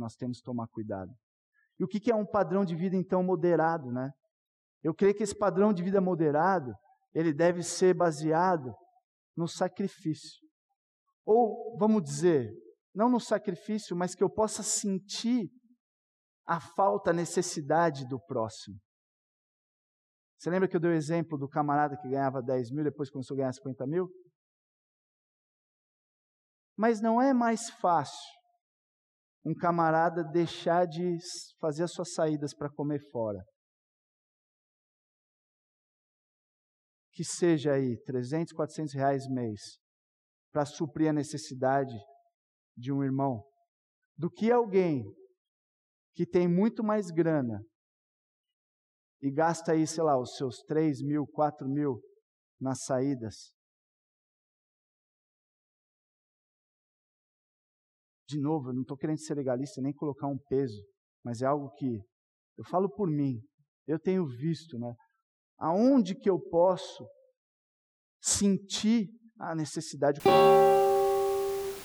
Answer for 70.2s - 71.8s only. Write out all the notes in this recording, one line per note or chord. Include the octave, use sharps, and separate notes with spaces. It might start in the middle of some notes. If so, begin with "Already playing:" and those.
G4 C#5